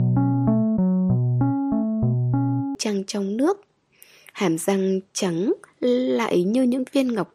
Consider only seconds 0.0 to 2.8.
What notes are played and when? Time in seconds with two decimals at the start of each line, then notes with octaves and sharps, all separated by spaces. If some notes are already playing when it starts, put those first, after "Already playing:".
Already playing: B2 F#3
0.16 C#4
0.47 A3
0.78 F#3
1.10 B2
1.41 C#4
1.72 A3
2.02 B2
2.33 C#4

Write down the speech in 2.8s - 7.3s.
trăng trong nước. Hàm răng trắng lại như những viên ngọc